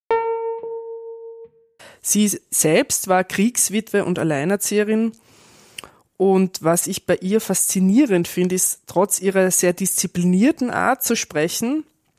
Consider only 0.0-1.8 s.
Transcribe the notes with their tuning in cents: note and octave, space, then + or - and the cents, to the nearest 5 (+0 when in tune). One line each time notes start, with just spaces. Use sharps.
A#4 -40
A#4 -35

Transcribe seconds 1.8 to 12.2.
Sie selbst war Kriegswitwe und Alleinerzieherin. Und was ich bei ihr faszinierend finde, ist, trotz ihrer sehr disziplinierten Art zu sprechen,